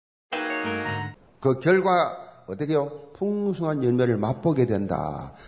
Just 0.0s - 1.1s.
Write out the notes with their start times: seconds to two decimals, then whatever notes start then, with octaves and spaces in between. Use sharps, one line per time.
0.33 F#3 A#3 D#4 G#4 B4 E5 G5
0.50 C#5
0.63 G2 A3 A#4
0.85 D2 G#2 D3 A#5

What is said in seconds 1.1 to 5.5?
그 결과 어떻게요? 풍성한 열매를 맛보게 된다.